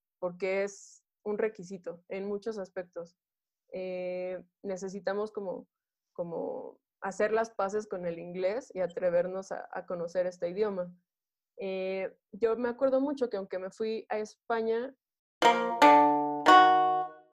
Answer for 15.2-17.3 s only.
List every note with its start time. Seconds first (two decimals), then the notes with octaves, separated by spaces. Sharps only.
15.42 F3 A#3
15.82 D3 D4
16.46 D#3 F#4